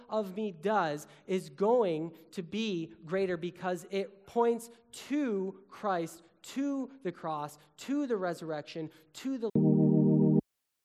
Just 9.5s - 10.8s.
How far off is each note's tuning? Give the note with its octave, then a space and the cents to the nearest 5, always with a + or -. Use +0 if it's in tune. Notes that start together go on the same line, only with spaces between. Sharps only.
D#3 -5 G3 +0 A#3 -5